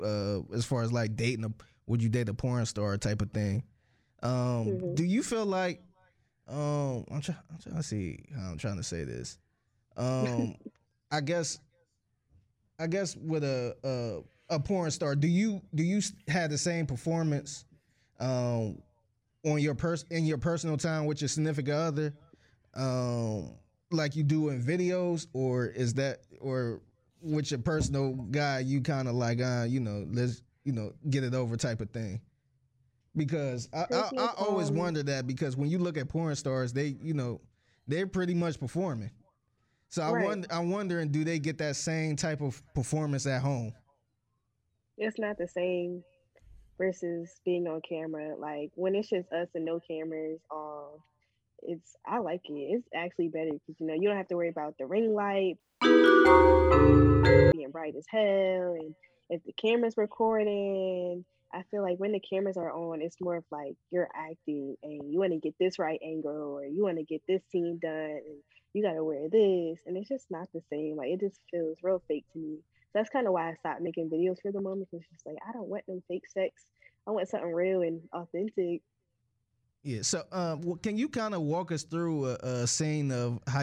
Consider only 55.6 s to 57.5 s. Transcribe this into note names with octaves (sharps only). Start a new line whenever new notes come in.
B3 D#4 E4 G4 G#4 B4
F#4 D6 F#6
D#2 C5 A#5 C#6 D#6
G#2 C3 D4 A4
F#2 D3 G#4 B4 C5